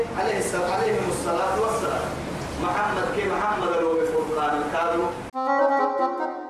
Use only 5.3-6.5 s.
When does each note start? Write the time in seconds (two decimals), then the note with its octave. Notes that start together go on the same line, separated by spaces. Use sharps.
5.35 C4
5.46 C#4
5.59 D#4 C#5
5.70 C#4
5.79 C4 G#4
5.99 C4 F4
6.19 D#4 F#5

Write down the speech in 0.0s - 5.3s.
عليه الصلاة عليه الصلاة والسلام. محمد كي محمد لو بفرقان الكادو